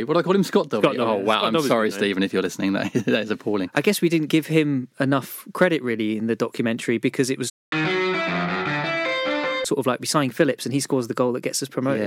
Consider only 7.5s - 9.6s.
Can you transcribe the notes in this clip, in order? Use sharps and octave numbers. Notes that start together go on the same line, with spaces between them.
D#3
F#3
E4
F2
F#2
D3
E4
C5
D4
C5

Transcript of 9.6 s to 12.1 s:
sort of like we sign Phillips and he scores the goal that gets us promoted.